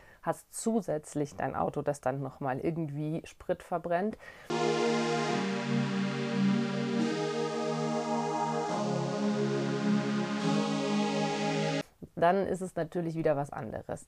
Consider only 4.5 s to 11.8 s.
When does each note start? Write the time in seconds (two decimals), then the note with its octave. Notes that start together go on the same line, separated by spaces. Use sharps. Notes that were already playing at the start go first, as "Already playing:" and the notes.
Already playing: D#3 A#3 F4 G#4
5.29 C#3 G3 A#3
6.98 D#3 A#3 D#4 G#4
8.68 C#3 F3 G#3
10.39 D#3 G#3 C#4 G#4